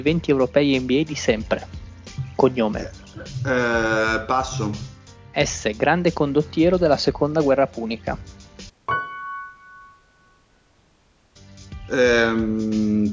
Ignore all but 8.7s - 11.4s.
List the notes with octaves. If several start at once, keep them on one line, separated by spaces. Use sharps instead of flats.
C#6 F#6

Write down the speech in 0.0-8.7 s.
20 europei NBA di sempre. Cognome. Eh, passo. S, grande condottiero della seconda guerra punica.